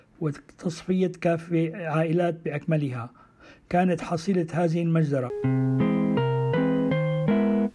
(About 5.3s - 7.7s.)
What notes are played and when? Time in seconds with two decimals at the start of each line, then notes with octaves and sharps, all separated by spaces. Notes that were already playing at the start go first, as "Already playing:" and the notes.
Already playing: G#4
5.44 C3
5.80 E3 G#3 C4
6.17 C3 A#4
6.53 E3 G#3 C4 B4
6.91 D#3 C5
7.28 G#3 B3 E4 A#4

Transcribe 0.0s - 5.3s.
وتصفية كافة عائلات بأكملها. كانت حصيلة هذه المجزرة.